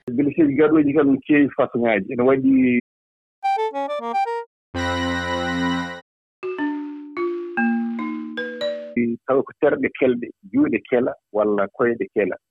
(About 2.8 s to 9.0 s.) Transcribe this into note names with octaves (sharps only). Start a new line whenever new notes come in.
G5
A4
C#4
D5
A#3
G5
A#4
F2 C4 B5 F#6 A#6
F#4
D4
F4
A#3
D#4
B4
D5